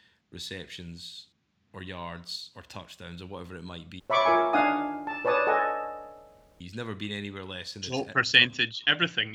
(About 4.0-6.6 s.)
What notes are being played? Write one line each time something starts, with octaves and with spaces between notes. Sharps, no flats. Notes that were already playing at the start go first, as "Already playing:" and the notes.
C#5 E5 B5 C#6 D6
F4 A#4 E5 G#5
D4 D#4 F5 F#5 G#5 D#6
A5
B4 C#5 D5 A5 D#6
A4 D#5 F#5 G#5 A5